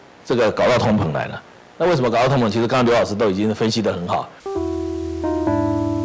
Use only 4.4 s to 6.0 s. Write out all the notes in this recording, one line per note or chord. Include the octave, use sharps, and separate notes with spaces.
G4
E2 E4 F#4
E2
D#4 F4
G#2 D4 E4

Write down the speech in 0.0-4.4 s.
这个搞到通膨来了。那为什么搞到通膨？其实刚刚刘老师都已经分析的很好。